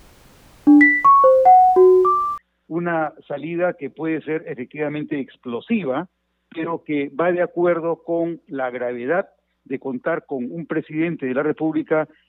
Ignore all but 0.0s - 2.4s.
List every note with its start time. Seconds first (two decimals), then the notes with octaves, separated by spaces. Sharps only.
0.67 D4
0.81 B6
1.05 C#6
1.24 C5
1.45 F#5
1.76 F#4
2.05 D6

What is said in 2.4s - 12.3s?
una salida que puede ser efectivamente explosiva, pero que va de acuerdo con la gravedad de contar con un presidente de la República